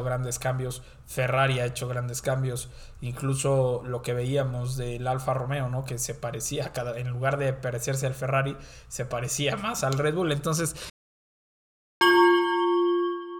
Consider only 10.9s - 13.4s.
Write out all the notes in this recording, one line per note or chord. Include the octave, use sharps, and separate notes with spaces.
F4 C#6 G7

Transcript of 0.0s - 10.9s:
grandes cambios, Ferrari ha hecho grandes cambios, incluso lo que veíamos del Alfa Romeo, ¿no? Que se parecía, cada, en lugar de parecerse al Ferrari, se parecía más al Red Bull. Entonces